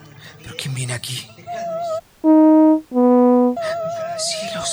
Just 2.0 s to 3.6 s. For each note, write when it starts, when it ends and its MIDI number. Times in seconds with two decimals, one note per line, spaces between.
2.24 2.73 63
2.94 3.49 59